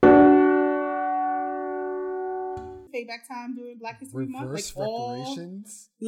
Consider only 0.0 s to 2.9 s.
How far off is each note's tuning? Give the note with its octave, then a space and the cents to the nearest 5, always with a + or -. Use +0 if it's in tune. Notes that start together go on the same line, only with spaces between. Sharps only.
D4 -15 F#4 +15